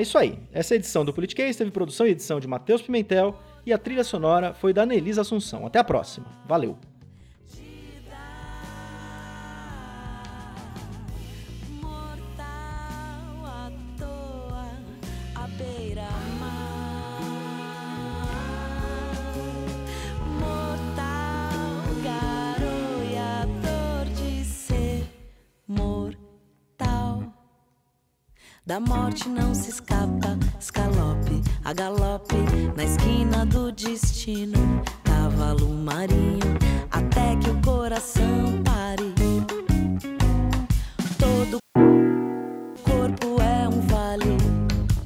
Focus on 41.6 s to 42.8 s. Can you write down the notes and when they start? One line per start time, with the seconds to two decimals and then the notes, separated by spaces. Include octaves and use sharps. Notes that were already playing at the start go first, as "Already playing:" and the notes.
41.75 B2 D4 E4 A#4